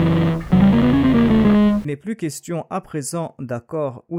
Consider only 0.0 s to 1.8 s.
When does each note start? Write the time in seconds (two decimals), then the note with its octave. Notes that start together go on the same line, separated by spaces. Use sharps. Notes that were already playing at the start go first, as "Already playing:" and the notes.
Already playing: F#2 C#3 E3
0.52 E2 C#3 F#3
0.62 G3
0.73 A#3
0.83 B3
0.93 C#4
1.04 C4
1.14 A#3
1.30 A3
1.45 G#3